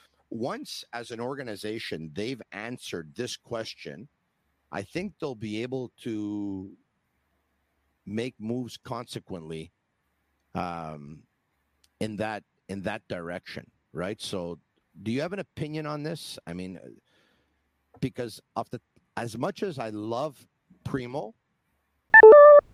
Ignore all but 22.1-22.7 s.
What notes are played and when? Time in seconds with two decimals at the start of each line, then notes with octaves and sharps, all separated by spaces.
22.14 A5
22.23 A4
22.32 D5